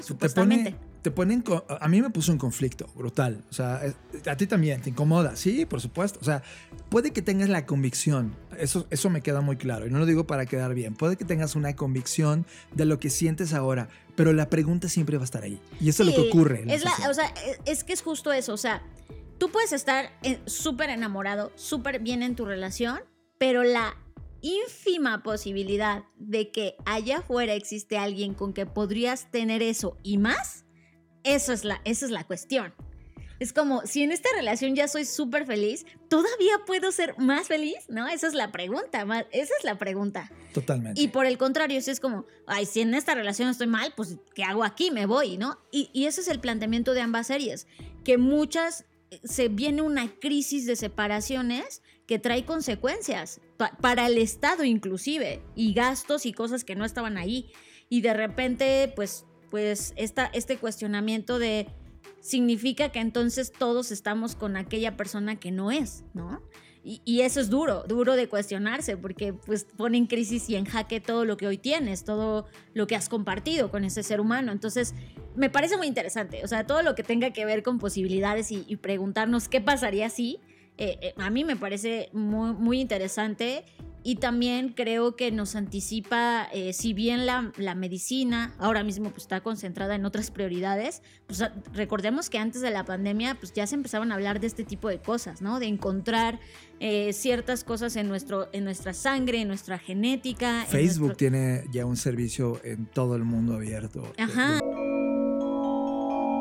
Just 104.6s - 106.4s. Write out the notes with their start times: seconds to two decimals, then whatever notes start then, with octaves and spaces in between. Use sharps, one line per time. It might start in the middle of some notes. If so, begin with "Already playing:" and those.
Already playing: A#3 C#4 E4 B4 C#5 D#5 E5
104.72 A#3 C#4 E4
105.41 A#3 C#4 E4 G#5 B5
105.64 G5 A#5
105.87 E5 G#5
106.01 G#5
106.10 A#3 C#4 E4 D#5 G5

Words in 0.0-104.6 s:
te Supuestamente. pone, te pone en co- a mí me puso en conflicto brutal. O sea, a ti también te incomoda, sí, por supuesto. O sea, puede que tengas la convicción, eso, eso me queda muy claro y no lo digo para quedar bien. Puede que tengas una convicción de lo que sientes ahora, pero la pregunta siempre va a estar ahí. Y eso es lo que ocurre. Es, la, o sea, es- es que es justo eso. O sea, tú puedes estar eh, súper enamorado, súper bien en tu relación, pero la ínfima posibilidad de que allá afuera existe alguien con que podrías tener eso y más, eso es la, esa es la cuestión. Es como, si en esta relación ya soy súper feliz, ¿todavía puedo ser más feliz? ¿No? Esa es la pregunta, esa es la pregunta. Totalmente. Y por el contrario, si es como, ay, si en esta relación estoy mal, pues, ¿qué hago aquí? Me voy, ¿no? Y, y ese es el planteamiento de ambas series, que muchas, eh, se viene una crisis de separaciones que trae consecuencias pa- para el Estado inclusive, y gastos y cosas que no estaban ahí. Y de repente, pues, pues, este cuestionamiento de significa que entonces todos estamos con aquella persona que no es, ¿no? Y, eso es duro, duro de cuestionarse, porque pues pone en crisis y en jaque todo lo que hoy tienes, todo lo que has compartido con ese ser humano. Entonces, me parece muy interesante, o sea, todo lo que tenga que ver con posibilidades y, preguntarnos qué pasaría si, eh, eh, a mí me parece muy interesante y también creo que nos anticipa, eh, si bien la, la medicina ahora mismo pues, está concentrada en otras prioridades, pues recordemos que antes de la pandemia pues ya se empezaban a hablar de este tipo de cosas, ¿no? De encontrar eh, ciertas cosas en, nuestro, en nuestra sangre, en nuestra genética. en Facebook nuestro- tiene ya un servicio en todo el mundo abierto de- de, Ajá.